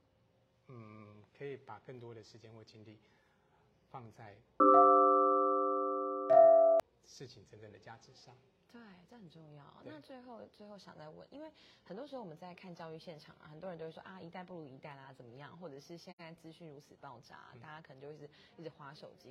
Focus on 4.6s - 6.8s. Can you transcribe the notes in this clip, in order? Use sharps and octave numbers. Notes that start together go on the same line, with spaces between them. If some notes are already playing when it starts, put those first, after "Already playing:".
Already playing: D4 G4 C5 D6 E6
F5
E5
F5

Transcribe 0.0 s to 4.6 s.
嗯，可以把更多的时间或精力放在